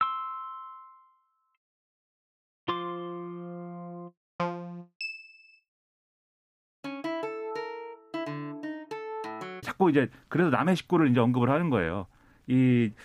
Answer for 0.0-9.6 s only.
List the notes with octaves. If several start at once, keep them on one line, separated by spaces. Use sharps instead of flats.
C6 E6
F3 F4 C5 C6 D6
F3
E7
C#4
E4
A4
A#4
E4
D3
D#4
A4
A2
F#3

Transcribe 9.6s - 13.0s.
자꾸 이제 그래서 남의 식구를 이제 언급을 하는 거예요. 이